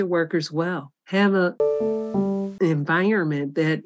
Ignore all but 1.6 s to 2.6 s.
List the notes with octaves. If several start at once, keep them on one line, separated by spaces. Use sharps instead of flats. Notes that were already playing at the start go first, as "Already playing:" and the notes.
Already playing: A4 D5
A3
G3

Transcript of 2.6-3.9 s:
environment that